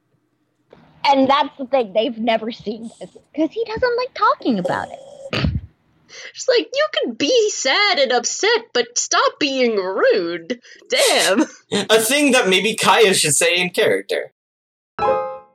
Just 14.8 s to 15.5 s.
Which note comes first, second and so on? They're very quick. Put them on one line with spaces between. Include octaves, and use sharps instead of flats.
E6 G#5 C6 C5 D#6